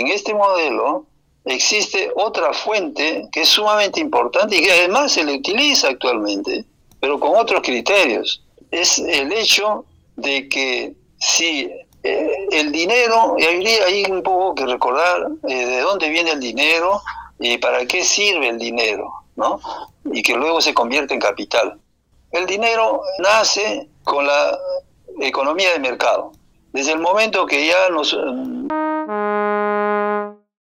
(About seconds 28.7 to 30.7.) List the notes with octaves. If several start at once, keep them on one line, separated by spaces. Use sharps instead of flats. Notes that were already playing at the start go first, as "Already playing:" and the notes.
Already playing: D#4
G#3